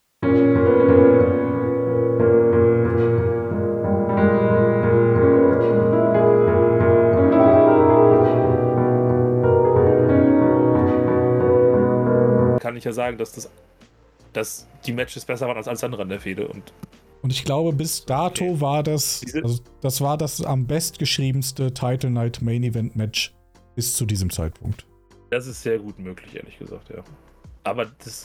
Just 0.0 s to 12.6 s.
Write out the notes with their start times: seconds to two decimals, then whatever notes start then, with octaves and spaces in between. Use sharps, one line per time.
0.22 A#2 C#4
0.55 A#2
0.66 B3
0.80 C#4
0.88 A#2
0.95 B3
1.21 A#2
1.54 A#2
1.87 A#2
2.19 A#2 A#3
2.53 A#2
2.85 A#2
3.18 A#2
3.51 A#2 G#3
3.84 A#2 G3
4.09 G3
4.17 A#2 G#3
4.49 A#2
4.83 A#2
5.16 A#2
5.22 C#4
5.35 B3
5.48 A#2 A#3
5.70 G#3
5.81 A#2
5.93 E4
6.14 A#2 G#4
6.47 A#2
6.80 A#2
7.13 A#2 C#4
7.24 D#4
7.32 E4
7.39 G4
7.45 A#2 G#4
7.68 A#4
7.79 A#2
7.90 G#4
8.11 B2 G4
8.44 B2
8.77 B2
9.10 B2
9.43 B2 A#4
9.65 G#4
9.76 B2
9.86 D#4
10.09 B2 C#4
10.41 B2
10.75 B2
11.08 B2
11.40 B2 B3
11.73 B2 G#3
11.96 B3
12.06 B2 A#3
12.29 G#3
12.39 B2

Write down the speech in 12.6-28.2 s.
kann ich ja sagen, dass, das, dass die Matches besser waren als alles andere an der Fehde. Und Und ich glaube, bis dato Okay. war das, also das war das am bestgeschriebenste Title Night Main Event Match bis zu diesem Zeitpunkt. das ist sehr gut möglich, ehrlich gesagt, ja. Aber das